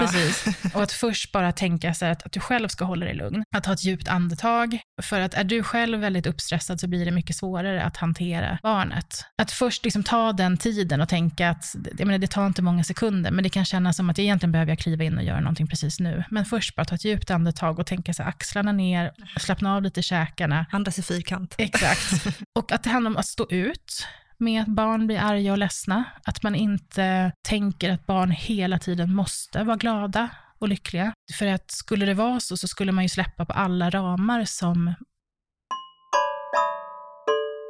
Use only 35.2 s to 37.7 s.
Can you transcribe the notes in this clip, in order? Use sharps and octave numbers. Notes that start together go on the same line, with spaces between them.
C6
C#5 D5 A5 B5 C6 D6
D5 E5 A5 B5 C#6 D#6
A4 D5 C6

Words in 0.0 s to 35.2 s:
precis. Och att först bara tänka sig att, att du själv ska hålla dig lugn. Att ta ett djupt andetag. För att är du själv väldigt uppstressad så blir det mycket svårare att hantera barnet. Att först liksom ta den tiden och tänka att, jag menar det tar inte många sekunder, men det kan kännas som att egentligen behöver jag kliva in och göra någonting precis nu. Men först bara ta ett djupt andetag och tänka sig axlarna ner, slappna av lite käkarna. Andas i fyrkant. Exakt. Och att det handlar om att stå ut med att barn blir arga och ledsna. Att man inte tänker att barn hela tiden måste vara glada och lyckliga. För att skulle det vara så, så skulle man ju släppa på alla ramar som